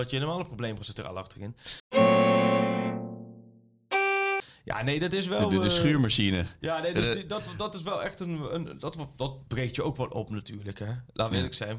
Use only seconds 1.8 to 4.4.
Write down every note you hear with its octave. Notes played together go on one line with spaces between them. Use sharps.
A#2 F#3 A3 C4 C#5
G4